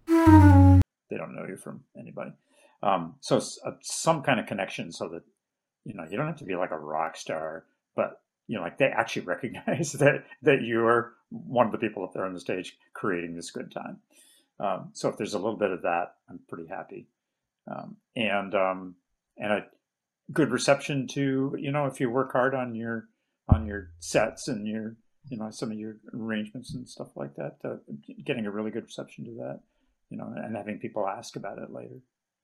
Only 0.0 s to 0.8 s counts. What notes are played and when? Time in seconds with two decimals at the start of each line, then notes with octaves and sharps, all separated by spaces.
0.09 E4
0.26 F#2 D#4
0.39 D4
0.50 C#4